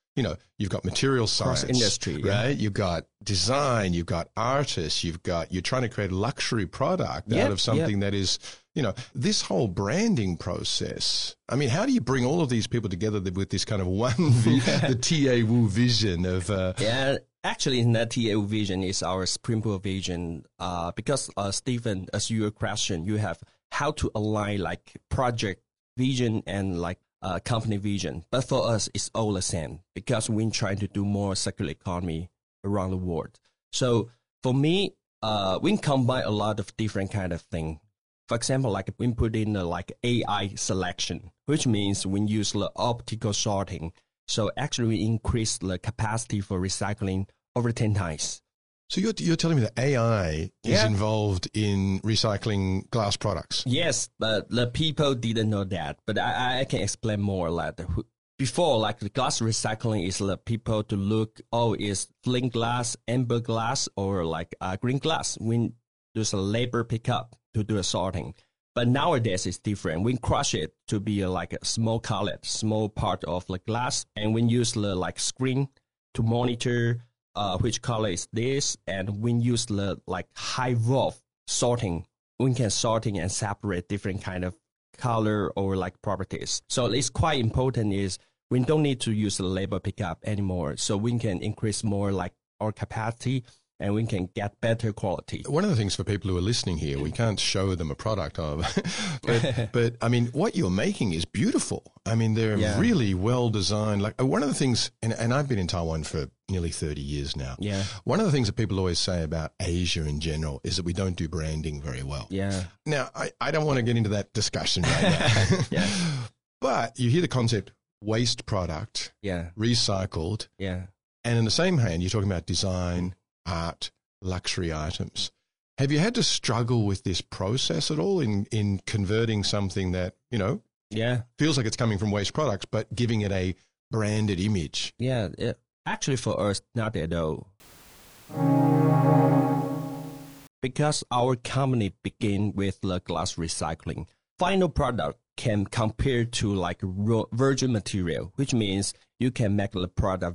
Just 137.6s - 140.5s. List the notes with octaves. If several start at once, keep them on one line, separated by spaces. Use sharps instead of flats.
C3 D#3 C#4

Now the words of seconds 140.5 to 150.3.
Because our company begin with the glass recycling. Final product can compare to like virgin material, which means you can make the product